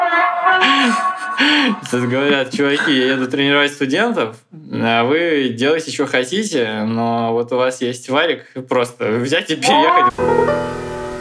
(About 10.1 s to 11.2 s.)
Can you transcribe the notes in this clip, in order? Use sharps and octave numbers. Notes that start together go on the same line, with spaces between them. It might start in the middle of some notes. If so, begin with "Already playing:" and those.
E2 B2 B4
A#4
A#4
D5